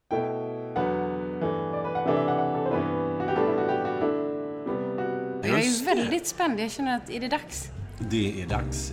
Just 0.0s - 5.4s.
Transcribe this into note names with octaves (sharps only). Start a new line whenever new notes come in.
B2 A3 E4 G5
E2 D3 F#3 B3 F#5
G2 E3 A3
D5
B4
F#5
C3 E3 A3 D4 E5
E5
F#5
F#5
A4
C5
G2 E3 B3 E4 B4
F#4
G4
A2 G3 B3 D4 A4
E4
F#4
G4
F#4
D3 A3 D4 E4
C3 G3 B3
F#4